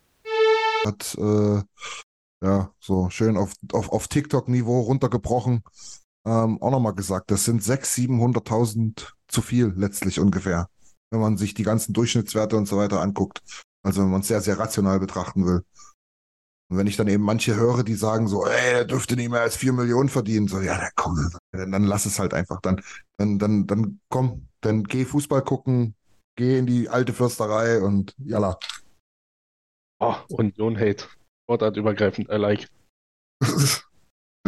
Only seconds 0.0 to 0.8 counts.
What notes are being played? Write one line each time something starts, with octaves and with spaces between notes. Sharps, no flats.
A4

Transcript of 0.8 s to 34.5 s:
hat äh, ja so schön auf, auf, auf TikTok-Niveau runtergebrochen. Ähm, auch nochmal gesagt, das sind 600.000, 700.000 zu viel letztlich ungefähr, wenn man sich die ganzen Durchschnittswerte und so weiter anguckt. Also wenn man es sehr, sehr rational betrachten will. Und wenn ich dann eben manche höre, die sagen so, ey, der dürfte nicht mehr als vier Millionen verdienen, so, ja, dann komm, dann, dann lass es halt einfach. Dann, dann, dann, dann komm, dann geh Fußball gucken, geh in die alte Fürsterei und jalla. Oh, Union Hate. Sportartübergreifend, I like.